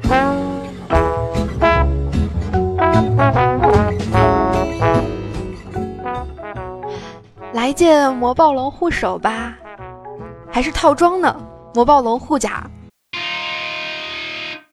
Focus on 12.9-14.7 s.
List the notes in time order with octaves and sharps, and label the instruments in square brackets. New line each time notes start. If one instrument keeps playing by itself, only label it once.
[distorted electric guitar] D#4 F4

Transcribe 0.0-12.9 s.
魔暴龙护手吧，还是套装呢？魔暴龙护甲，